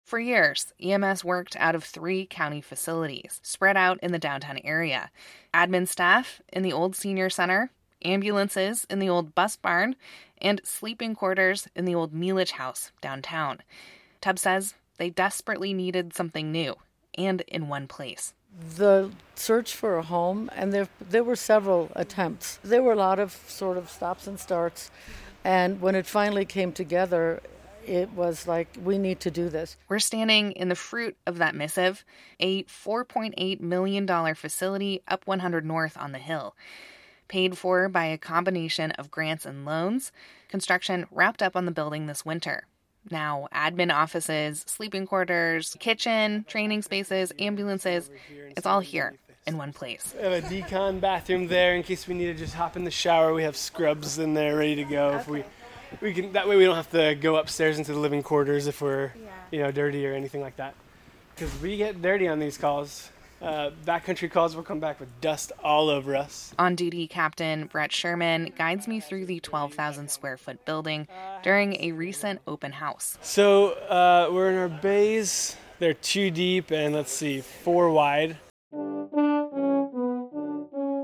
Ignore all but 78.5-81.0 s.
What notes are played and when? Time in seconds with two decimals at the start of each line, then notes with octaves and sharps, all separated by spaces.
78.73 G2 D3 D4
79.14 D4
79.53 G2 E3 C#4
79.93 B3
80.33 F#2 D3 D4
80.73 C#4